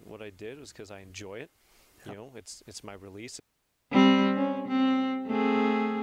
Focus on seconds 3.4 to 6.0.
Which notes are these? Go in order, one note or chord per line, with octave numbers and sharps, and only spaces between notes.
G3 C4
C#4
C4
A3 C4 G#4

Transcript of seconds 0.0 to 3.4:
what I did was because I enjoy it. You know, it's it's my release,